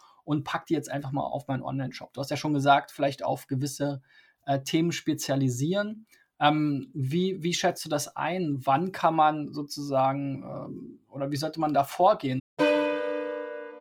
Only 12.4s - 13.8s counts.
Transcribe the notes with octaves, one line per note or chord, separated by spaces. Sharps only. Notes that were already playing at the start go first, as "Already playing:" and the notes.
A#3 D4 B4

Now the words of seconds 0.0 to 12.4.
und pack die jetzt einfach mal auf meinen Online-Shop. Du hast ja schon gesagt, vielleicht auf gewisse äh, Themen spezialisieren. Ähm, wie, wie schätzt du das ein? Wann kann man sozusagen ähm, oder wie sollte man da vorgehen?